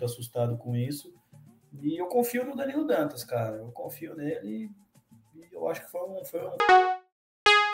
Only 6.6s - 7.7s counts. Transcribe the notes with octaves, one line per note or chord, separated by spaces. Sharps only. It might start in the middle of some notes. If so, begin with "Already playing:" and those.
Already playing: G#4 A#4
F#4
G#4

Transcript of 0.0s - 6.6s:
assustado com isso. E eu confio no Danilo Dantas, cara. Eu confio nele e eu acho que foi, um, foi, um,